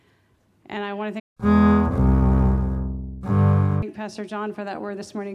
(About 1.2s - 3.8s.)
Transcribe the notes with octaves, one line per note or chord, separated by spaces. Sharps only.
E2 G#3
C2 F2
G2 D3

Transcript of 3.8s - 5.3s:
thank Pastor John for that word this morning